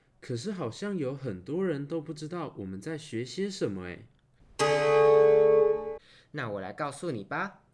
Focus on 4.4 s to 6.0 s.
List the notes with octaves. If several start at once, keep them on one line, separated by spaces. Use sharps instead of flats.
D3 A3 G#4